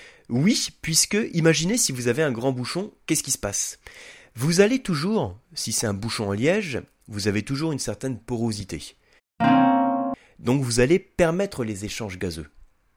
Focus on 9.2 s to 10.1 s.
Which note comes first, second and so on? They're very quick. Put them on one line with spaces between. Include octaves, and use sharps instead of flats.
A#3 C4 C#4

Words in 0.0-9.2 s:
Oui, puisque imaginez si vous avez un grand bouchon, qu'est-ce qui se passe? Vous allez toujours, si c'est un bouchon en liège, vous avez toujours une certaine porosité.